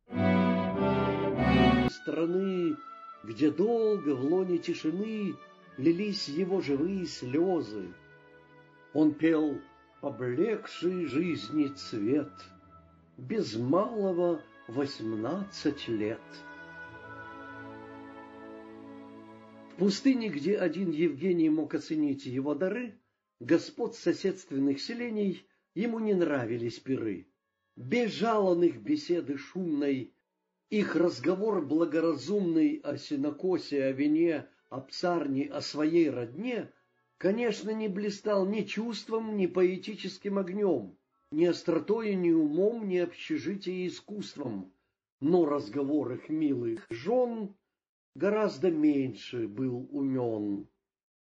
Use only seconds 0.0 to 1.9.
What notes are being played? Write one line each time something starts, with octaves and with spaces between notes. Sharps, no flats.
G2 F#3 B3 E4
E2 C3 G3 D4
D2 C3 F#3 B3 F#4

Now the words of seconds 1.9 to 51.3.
страны, где долго в лоне тишины лились его живые слезы. Он пел поблекший жизни цвет, без малого восемнадцать лет. В пустыне, где один Евгений мог оценить его дары, господ соседственных селений ему не нравились пиры. Бежал он их беседы шумной, их разговор благоразумный о сенокосе, о вине, о псарне, о своей родне, конечно, не блистал ни чувством, ни поэтическим огнем, ни остротой, ни умом, ни общежитие искусством, но разговор их милых жен гораздо меньше был умен.